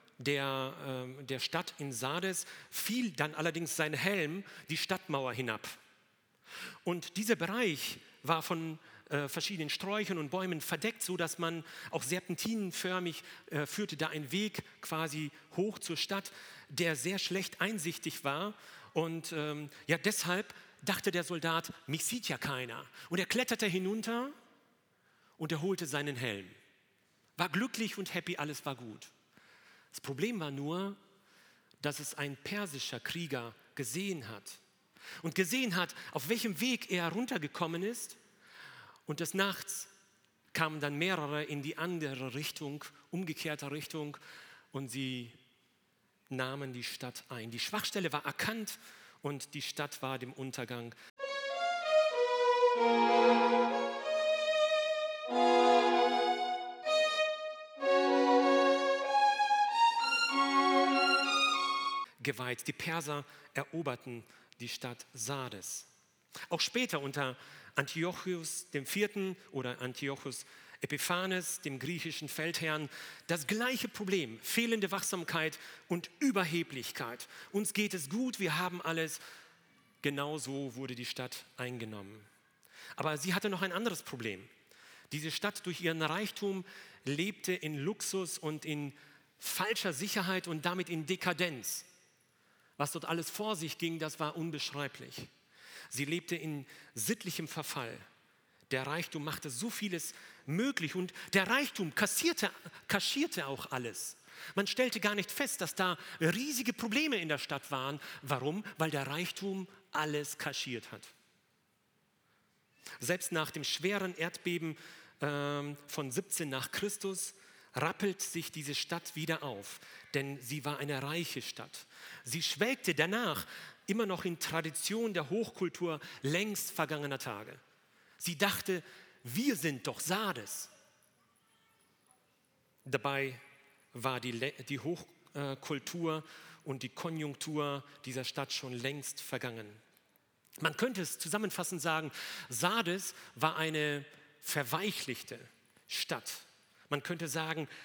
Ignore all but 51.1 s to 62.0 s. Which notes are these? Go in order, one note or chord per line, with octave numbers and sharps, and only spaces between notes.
C#5
F5
D#5
B4
A#3 F4 G#4 A#4
B4
B4
C#5
D#5
B3 F4 G#4 F5
F#5
D#5
C#4 F#4 C#5
B4
C#5
G#5
A#5
F6
C#4 F#4 C#6
F6
D#6
C#6